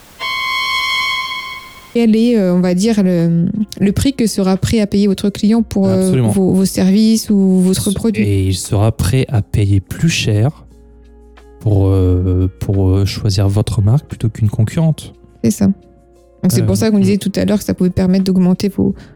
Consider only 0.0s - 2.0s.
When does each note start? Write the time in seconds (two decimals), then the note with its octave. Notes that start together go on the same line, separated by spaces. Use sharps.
0.20 C6 C#6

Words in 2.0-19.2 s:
Quel est, euh, on va dire, le, le prix que sera prêt à payer votre client pour euh, vos, vos services ou votre produit? Et il sera prêt à payer plus cher pour, euh, pour choisir votre marque plutôt qu'une concurrente. C'est ça. Donc c'est pour ça qu'on disait tout à l'heure que ça pouvait permettre d'augmenter vos,